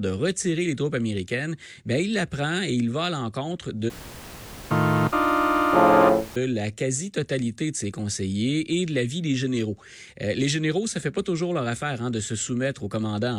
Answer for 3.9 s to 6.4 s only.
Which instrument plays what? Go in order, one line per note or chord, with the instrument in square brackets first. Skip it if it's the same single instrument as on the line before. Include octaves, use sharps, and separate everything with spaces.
[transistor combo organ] A2 D#3 F4
D4 D#4 F4
[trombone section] A2 C#3 F3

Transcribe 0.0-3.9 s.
de retirer les troupes américaines, ben il la prend et il va à l'encontre de